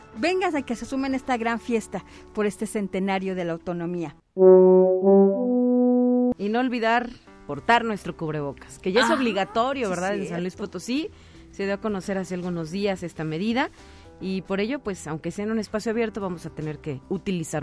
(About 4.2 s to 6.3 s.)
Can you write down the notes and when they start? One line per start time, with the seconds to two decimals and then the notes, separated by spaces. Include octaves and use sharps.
4.39 F#3
5.03 G3
5.36 B3